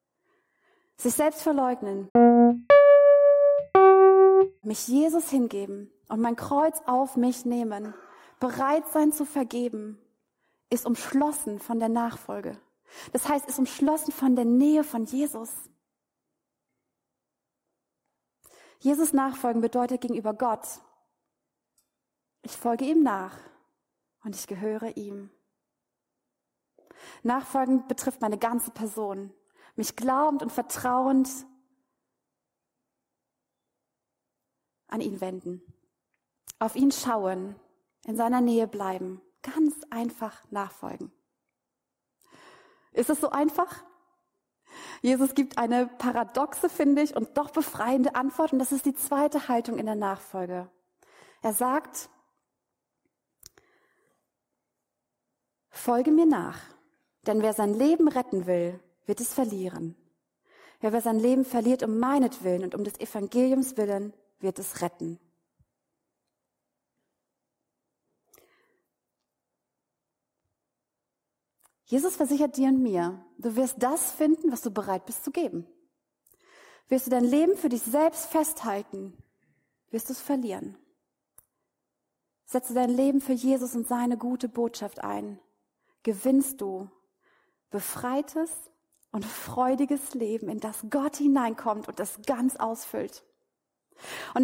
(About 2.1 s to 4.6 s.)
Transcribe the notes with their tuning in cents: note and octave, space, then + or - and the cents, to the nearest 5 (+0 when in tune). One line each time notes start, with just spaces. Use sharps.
A#3 +35
D5 -45
G4 -40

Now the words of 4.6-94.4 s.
mich Jesus hingeben und mein Kreuz auf mich nehmen, bereit sein zu vergeben, ist umschlossen von der Nachfolge. Das heißt, ist umschlossen von der Nähe von Jesus. Jesus nachfolgen bedeutet gegenüber Gott, ich folge ihm nach und ich gehöre ihm. Nachfolgen betrifft meine ganze Person, mich glaubend und vertrauend an ihn wenden, auf ihn schauen, in seiner Nähe bleiben, ganz einfach nachfolgen. Ist es so einfach? Jesus gibt eine paradoxe, finde ich, und doch befreiende Antwort, und das ist die zweite Haltung in der Nachfolge. Er sagt, folge mir nach, denn wer sein Leben retten will, wird es verlieren. Wer sein Leben verliert um meinetwillen und um des Evangeliums willen, wird es retten. Jesus versichert dir und mir, du wirst das finden, was du bereit bist zu geben. Wirst du dein Leben für dich selbst festhalten, wirst du es verlieren. Setze dein Leben für Jesus und seine gute Botschaft ein, gewinnst du befreites und freudiges Leben, in das Gott hineinkommt und das ganz ausfüllt. Und